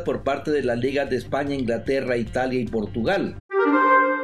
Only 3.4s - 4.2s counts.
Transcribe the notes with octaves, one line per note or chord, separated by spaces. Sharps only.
G4
A#4
D4
C5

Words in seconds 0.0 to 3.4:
por parte de las ligas de España, Inglaterra, Italia y Portugal.